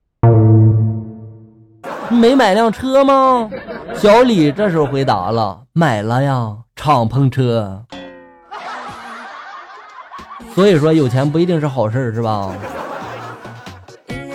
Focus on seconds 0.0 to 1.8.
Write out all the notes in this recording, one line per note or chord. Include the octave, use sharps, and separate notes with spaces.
A#2
A2